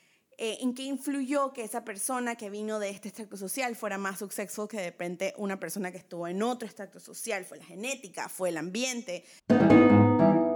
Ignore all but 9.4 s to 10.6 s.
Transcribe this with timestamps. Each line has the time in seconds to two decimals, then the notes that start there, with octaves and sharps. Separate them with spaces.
9.50 B3 D#4
9.60 E3 G3
9.70 B3 D#4
9.90 G#2
10.19 E3 G3